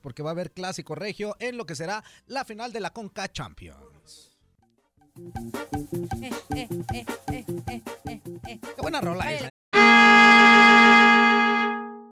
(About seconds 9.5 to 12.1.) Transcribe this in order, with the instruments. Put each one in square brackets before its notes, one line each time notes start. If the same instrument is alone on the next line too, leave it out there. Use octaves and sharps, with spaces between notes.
[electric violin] A#3 G#4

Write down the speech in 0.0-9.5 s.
porque va a haber clásico regio en lo que será la final de la Conca Champions. Eh, eh, eh, eh, eh, eh, eh. Qué buena rola esa, que ¿eh?